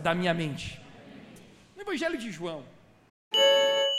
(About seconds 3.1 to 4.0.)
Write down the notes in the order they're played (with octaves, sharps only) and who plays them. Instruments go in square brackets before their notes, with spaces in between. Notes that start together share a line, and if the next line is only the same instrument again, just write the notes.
[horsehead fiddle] A4 C#5 [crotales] F#7